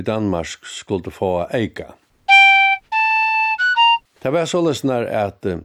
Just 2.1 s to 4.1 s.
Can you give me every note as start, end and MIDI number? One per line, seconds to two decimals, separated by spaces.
2.28 2.72 79
2.91 3.53 81
3.58 3.72 90
3.75 3.93 82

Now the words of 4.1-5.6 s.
Det var så løsner at